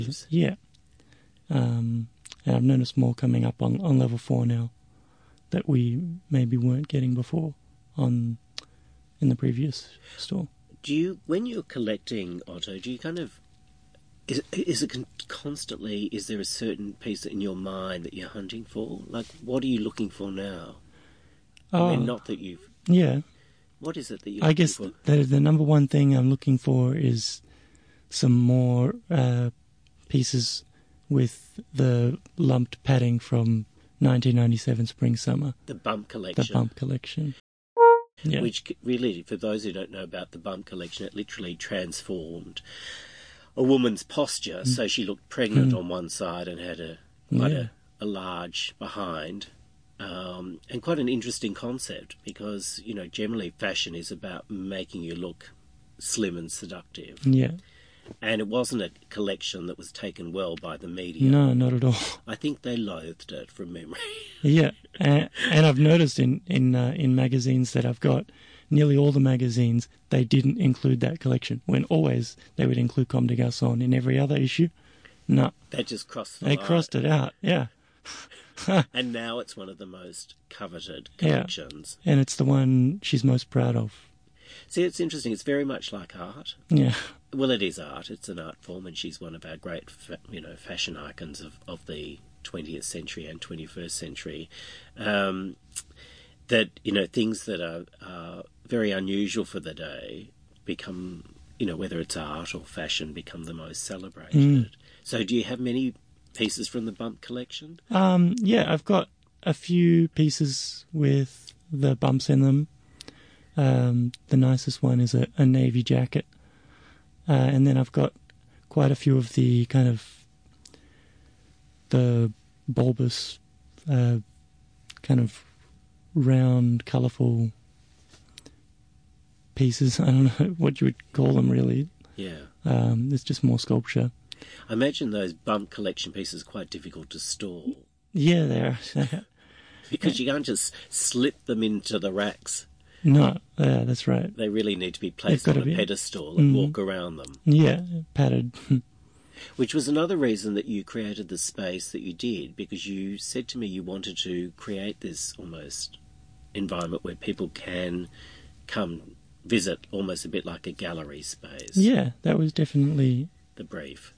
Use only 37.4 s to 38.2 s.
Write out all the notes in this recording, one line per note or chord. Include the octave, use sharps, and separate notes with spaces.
A#4